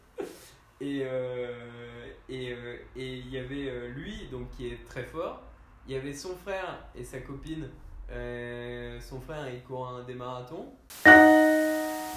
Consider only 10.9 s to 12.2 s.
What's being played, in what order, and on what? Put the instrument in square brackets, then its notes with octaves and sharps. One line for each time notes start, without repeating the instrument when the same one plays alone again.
[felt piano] D#4 F#5 F#6 [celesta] A#6